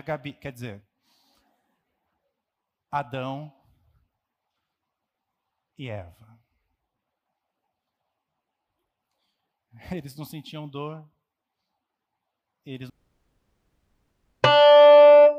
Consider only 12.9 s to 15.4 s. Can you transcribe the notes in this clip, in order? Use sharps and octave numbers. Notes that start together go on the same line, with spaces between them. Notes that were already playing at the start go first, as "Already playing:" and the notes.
D4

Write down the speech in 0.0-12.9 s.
Gabi, quer dizer, Adão e Eva. Eles não sentiam dor, eles